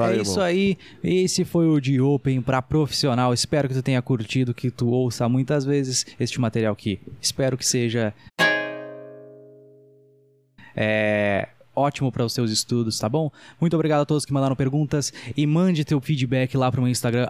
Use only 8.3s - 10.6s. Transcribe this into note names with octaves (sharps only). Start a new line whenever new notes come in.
C3 D#4 G#4 C#5 D5 G5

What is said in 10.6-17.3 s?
é, ótimo para os seus estudos, tá bom? Muito obrigado a todos que mandaram perguntas e mande teu feedback lá pro meu Instagram,